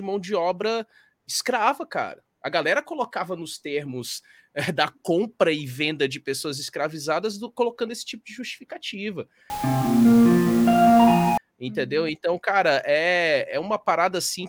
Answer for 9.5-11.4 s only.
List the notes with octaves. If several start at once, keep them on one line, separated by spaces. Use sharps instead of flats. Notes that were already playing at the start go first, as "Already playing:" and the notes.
Already playing: G#5
C3
A#2
A#3
F3
A#2
A#2 F5
A#3
A#5
F3 G#5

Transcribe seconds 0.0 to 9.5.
mão de obra escrava, cara. A galera colocava nos termos é, da compra e venda de pessoas escravizadas, do, colocando esse tipo de justificativa.